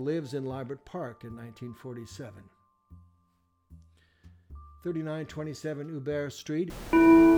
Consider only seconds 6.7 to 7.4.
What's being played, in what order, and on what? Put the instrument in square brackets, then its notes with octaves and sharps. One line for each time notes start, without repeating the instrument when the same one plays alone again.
[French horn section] C3 E3 A3 [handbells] E4